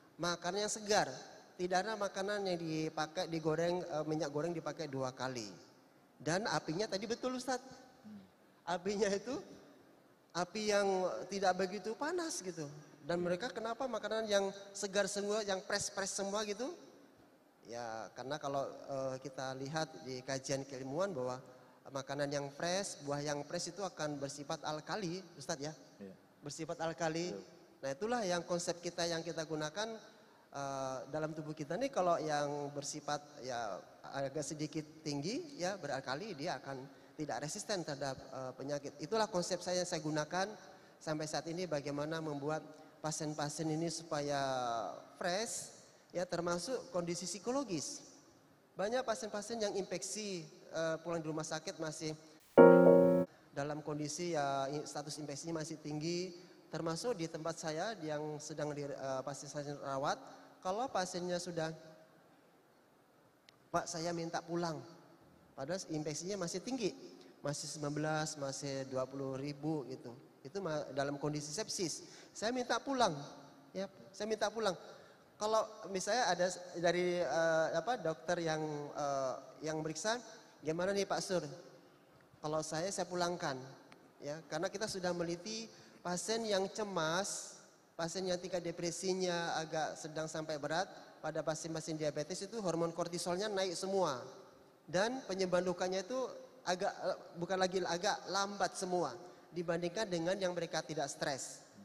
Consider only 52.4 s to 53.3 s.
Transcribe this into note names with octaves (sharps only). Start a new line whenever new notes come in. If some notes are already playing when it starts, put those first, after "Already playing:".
F3 C4 A#4 C#5
A#4 C#5